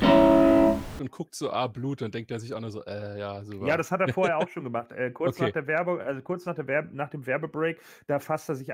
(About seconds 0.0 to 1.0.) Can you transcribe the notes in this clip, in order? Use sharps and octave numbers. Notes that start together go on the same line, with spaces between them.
G#2 C#4 E4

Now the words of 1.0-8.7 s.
und guckt so, ah, Blut, dann denkt er sich auch nur so, äh, ja, super. Ja, das hat er vorher auch schon gemacht. Äh, kurz okay. nach der Werbung, also kurz nach, der Werbe, nach dem Werbebreak, da fasst er sich